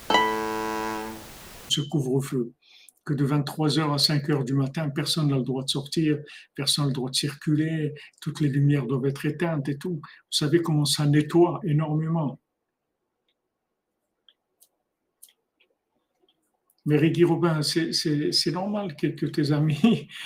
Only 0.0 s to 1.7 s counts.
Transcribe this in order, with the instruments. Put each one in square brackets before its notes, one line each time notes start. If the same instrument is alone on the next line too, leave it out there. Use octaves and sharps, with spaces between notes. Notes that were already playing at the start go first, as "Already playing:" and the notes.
[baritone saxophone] A2 [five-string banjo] A4 B5